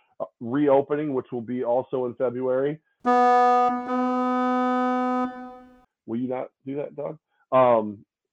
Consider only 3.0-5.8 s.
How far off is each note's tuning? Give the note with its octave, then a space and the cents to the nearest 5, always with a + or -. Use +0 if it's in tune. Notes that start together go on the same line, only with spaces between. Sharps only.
B3 -5
B3 +30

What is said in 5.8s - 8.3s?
will you not do that, Doug? Um,